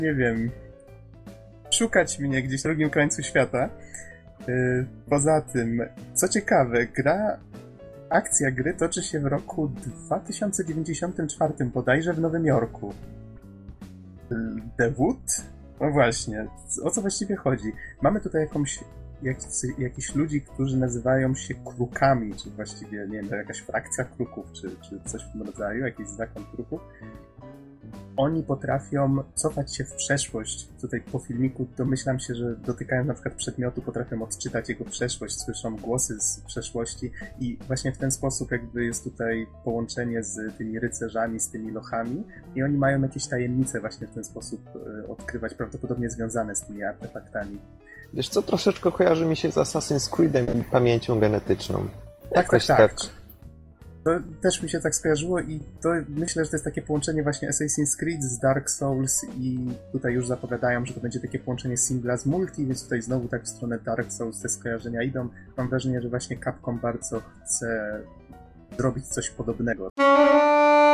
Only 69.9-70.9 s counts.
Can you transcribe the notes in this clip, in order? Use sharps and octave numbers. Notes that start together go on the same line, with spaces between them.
C#4
D4
C#4
D4